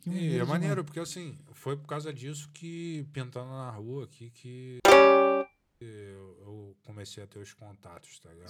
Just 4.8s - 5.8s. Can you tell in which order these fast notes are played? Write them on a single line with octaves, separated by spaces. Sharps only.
G3 G4 C#4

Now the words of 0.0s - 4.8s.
Que E é maneiro, porque assim, foi por causa disso que, pintando na rua aqui, que